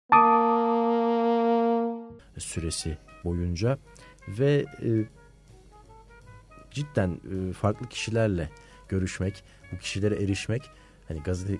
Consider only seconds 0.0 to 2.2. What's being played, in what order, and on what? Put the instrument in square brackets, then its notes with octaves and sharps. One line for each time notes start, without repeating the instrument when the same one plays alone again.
[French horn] A#3 [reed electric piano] A5 D6 D#6